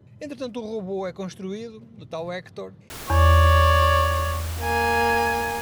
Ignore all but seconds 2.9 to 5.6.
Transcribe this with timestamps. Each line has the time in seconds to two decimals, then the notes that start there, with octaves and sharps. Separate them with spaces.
3.10 E2 C#5 D5
4.60 A#3 G#5